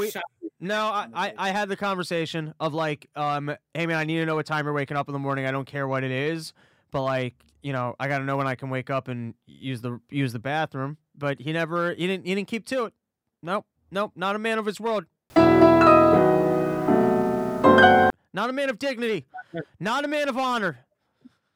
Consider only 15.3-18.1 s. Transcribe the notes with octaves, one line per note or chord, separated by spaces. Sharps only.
E1 E2 B2 F#3 E4 E5
E4 E5
E6
D#5 D#6
E2 D#3 F#3 B3
C2 B2 F#3 A3
G1 F#2 F#3 A3 C4 C5 C6
G6
F#5 F#6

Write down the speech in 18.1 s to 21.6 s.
Not a man of dignity. Not a man of honor.